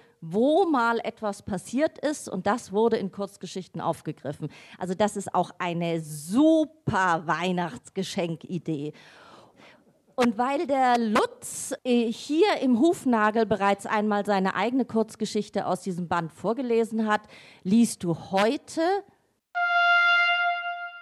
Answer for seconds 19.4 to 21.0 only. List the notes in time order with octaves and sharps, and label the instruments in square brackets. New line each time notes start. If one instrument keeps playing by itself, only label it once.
[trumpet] F5